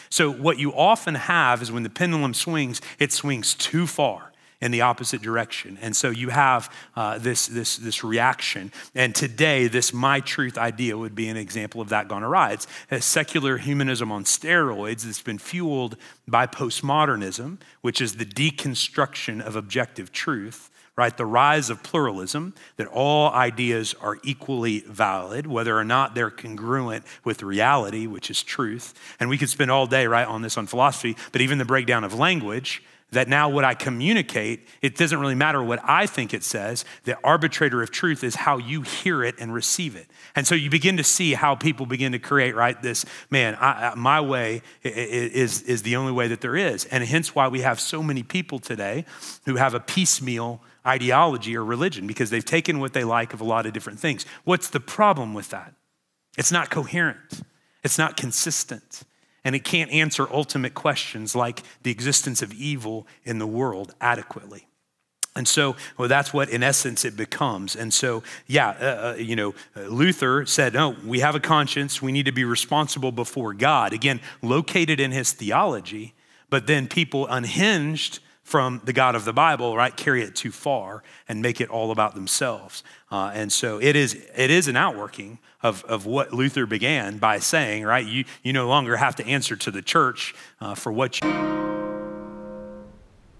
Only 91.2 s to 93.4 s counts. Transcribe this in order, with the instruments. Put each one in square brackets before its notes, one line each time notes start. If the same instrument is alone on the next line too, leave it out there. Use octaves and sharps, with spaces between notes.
[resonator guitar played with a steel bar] G#2 D3 F3 D#4